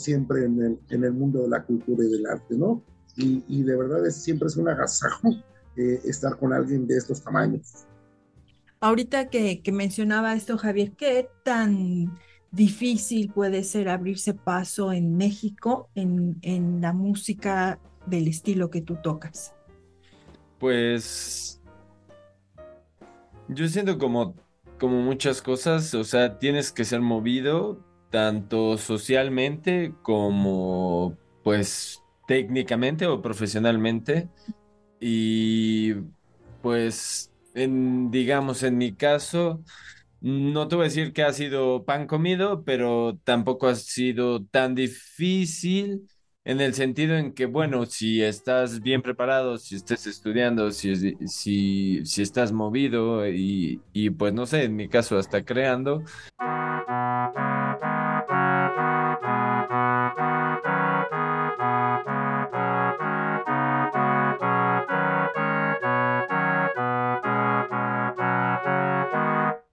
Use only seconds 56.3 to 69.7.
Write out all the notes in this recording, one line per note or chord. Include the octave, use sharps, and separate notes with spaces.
D#3 B3 F#4
B2 B3
C#3 G#3 B3
D#3 G#3 B3
C#3 F#3 C#4 F#4
D#3 B3
B2 G#3 B3 G#4
B2 B3 F#4
D#3 B3 F#4
D#3 F#3 C#4 B4
D#3 B3 G#4
B2 B3 G#4
C#3 G#3 B3
B2 F#3 C#4 G#4
D#3 G#3 C#4 F#4
C#3 B3 D#4
C#3 G#3 B3 F#4
B2 F#3 C#4 G#4
D#3 F#3 C#4 B4
D#3 G#3 C#4 C#5
B2 B3 C#5
D#3 F#3 C#4 C#5
B2 B3 B4
B2 G#3 C#4 G#4
B2 G#3 C#4
B2 F#3 C#4 F#4
C#3 F#3 C#4
D#3 G#3 B3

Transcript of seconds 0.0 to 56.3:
siempre en el, en el mundo de la cultura y del arte, ¿no? Y, de verdad es, siempre es un agasajo eh, estar con alguien de estos tamaños. Ahorita que, que mencionaba esto, Javier, ¿qué tan difícil puede ser abrirse paso en México en, en la música del estilo que tú tocas? Pues yo siento como, como muchas cosas, o sea, tienes que ser movido tanto socialmente como pues técnicamente o profesionalmente y pues en digamos en mi caso no te voy a decir que ha sido pan comido, pero tampoco ha sido tan difícil en el sentido en que, bueno, si estás bien preparado, si estás estudiando, si, si, si estás movido y, y pues no sé, en mi caso hasta creando,